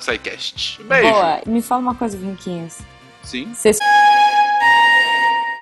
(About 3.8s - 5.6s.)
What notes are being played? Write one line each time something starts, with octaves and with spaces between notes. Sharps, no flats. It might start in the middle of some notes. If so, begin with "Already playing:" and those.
Already playing: G#5
A#5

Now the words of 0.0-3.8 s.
SciCast. Beijo! Boa. Me fala uma coisa, Vinquinhos. Sim, Vocês